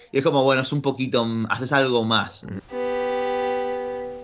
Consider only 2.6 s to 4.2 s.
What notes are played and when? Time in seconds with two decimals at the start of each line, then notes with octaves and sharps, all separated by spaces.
2.71 B3 G4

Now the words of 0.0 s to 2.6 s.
Y es como, bueno, es un poquito, haces algo más,